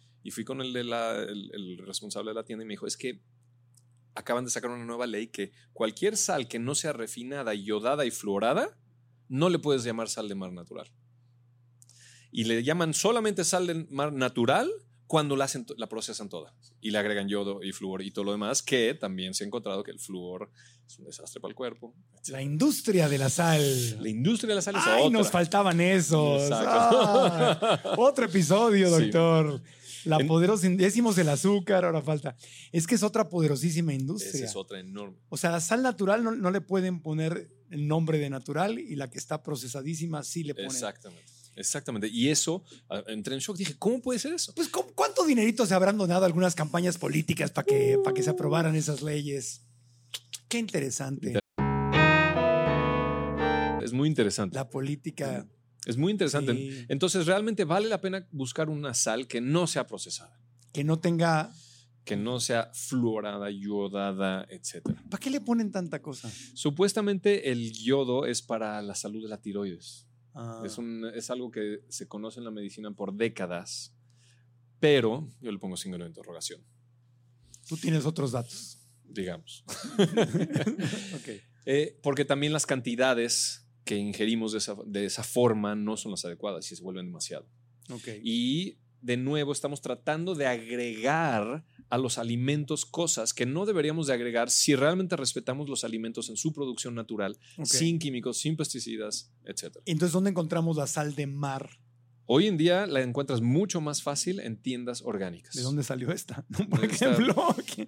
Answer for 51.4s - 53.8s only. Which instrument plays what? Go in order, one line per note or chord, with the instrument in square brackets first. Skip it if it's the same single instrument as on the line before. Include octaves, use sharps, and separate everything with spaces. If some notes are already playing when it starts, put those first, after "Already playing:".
[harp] C#2
[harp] F2 D#3 [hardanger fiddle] D#4
[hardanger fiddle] B3 [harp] E5
[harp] D2 D#5 C#6
[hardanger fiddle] D4 G5 [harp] A4 A#4 D6